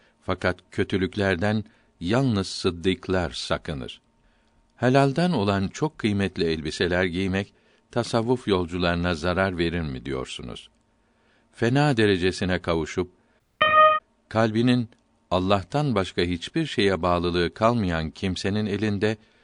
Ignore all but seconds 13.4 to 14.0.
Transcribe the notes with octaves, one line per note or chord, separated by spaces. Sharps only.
D#5